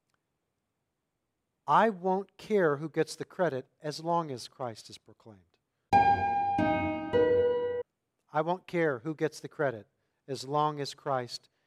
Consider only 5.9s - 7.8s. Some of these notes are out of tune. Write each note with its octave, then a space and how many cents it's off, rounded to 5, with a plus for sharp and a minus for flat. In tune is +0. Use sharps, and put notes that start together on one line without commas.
G5 +45
D#4 +5
B4 -25